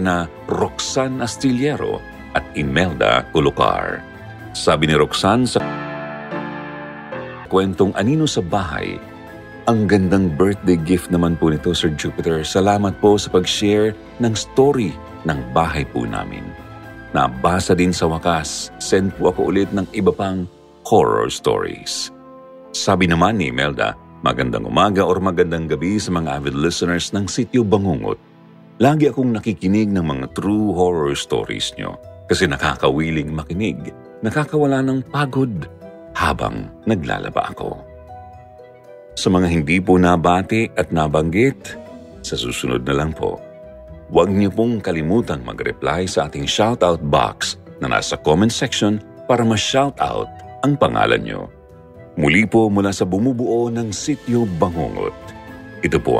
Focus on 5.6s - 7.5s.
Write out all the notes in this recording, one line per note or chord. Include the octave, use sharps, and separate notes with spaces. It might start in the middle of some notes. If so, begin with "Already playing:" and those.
Already playing: D2 D3 F3 E5
D2 D3 F3 D5
E2 B2 C5